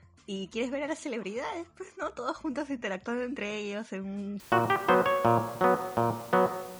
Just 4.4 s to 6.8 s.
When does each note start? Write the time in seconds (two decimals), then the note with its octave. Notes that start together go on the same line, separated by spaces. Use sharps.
4.52 A#2 F#4
4.70 G4
4.89 F#3 B3 C5
5.06 C#5
5.25 A#2
5.61 F#3 B3
5.97 A#2
6.33 F#3 B3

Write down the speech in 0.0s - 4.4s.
y quieres ver a las celebridades, pues no, todos juntos interactuando entre ellos en un